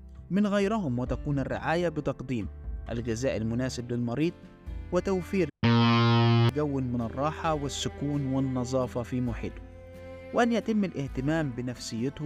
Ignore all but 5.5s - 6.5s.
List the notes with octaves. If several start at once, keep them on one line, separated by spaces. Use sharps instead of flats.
A#2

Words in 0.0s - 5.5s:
من غيرهم وتكون الرعاية بتقديم الغذاء المناسب للمريض وتوفير